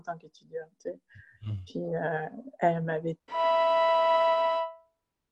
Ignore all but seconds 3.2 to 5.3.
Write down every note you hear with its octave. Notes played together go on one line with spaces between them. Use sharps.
E5 B5